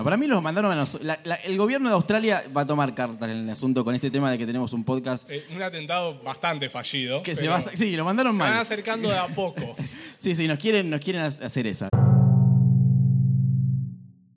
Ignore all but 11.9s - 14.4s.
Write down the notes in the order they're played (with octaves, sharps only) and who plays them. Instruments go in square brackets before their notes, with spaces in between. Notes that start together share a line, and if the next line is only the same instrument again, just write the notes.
[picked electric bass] A2 C3 F#3